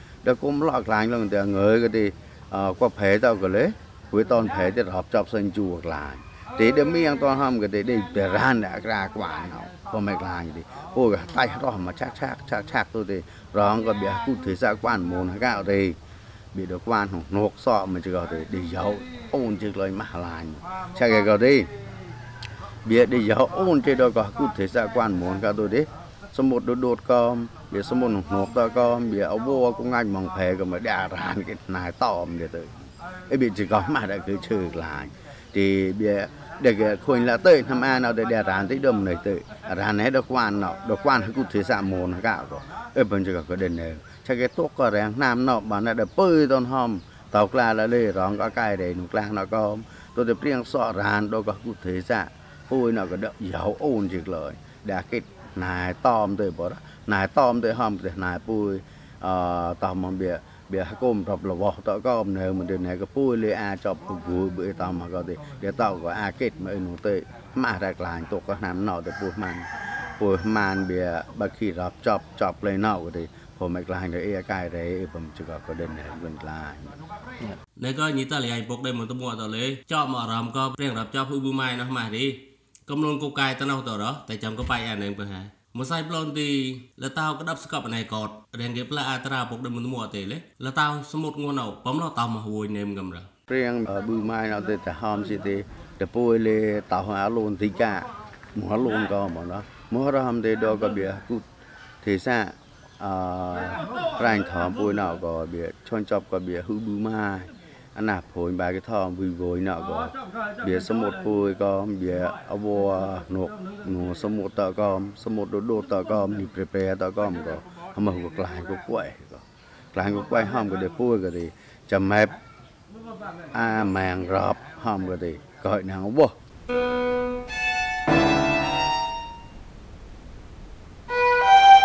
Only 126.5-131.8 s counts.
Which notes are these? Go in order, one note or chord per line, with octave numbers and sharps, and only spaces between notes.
B3
F#5 A5
C#2 D3 E4 E5 A5
A#5
B4
G5